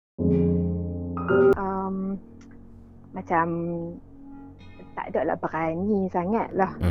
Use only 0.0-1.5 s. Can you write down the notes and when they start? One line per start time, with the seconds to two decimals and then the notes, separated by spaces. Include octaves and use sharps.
0.18 F2 D3 G#3
1.17 D#6
1.28 C3 G3 C4 F6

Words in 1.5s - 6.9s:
um, macam tak ada lah berani sangat lah Hmm.